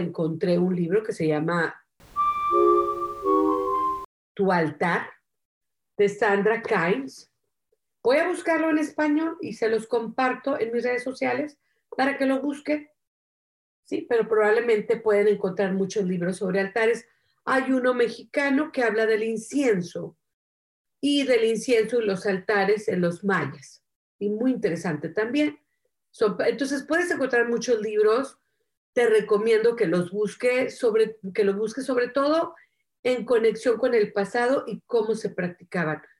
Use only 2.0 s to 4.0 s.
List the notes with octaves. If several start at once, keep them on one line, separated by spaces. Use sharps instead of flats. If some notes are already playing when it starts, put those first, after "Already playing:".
D6
F4 G#4 C#5
D#4 G4 B4 C#6
C6
C6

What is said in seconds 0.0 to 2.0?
encontré un libro que se llama